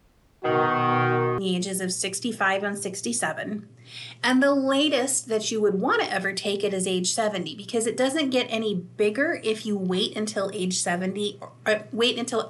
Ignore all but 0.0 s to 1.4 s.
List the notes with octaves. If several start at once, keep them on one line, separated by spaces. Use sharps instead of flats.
B2 D#3 F#4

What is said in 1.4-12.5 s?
the ages of 65 and 67. And the latest that you would want to ever take it is age 70 because it doesn't get any bigger if you wait until age 70 or uh, wait until